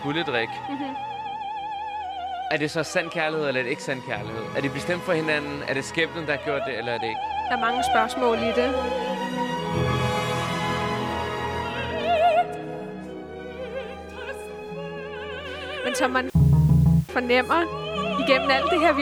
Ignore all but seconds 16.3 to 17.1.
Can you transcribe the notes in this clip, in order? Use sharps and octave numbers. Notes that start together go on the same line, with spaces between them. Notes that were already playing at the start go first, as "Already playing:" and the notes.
D#2 C#3 E3
D#3
D#2 C#3 E3
E3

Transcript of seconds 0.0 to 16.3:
trylledrik. Mhm. Er det så sand kærlighed, eller er det ikke sand kærlighed? Er det bestemt for hinanden? Er det skæbnen, der har gjort det, eller er det ikke? Der er mange spørgsmål i det. Men som man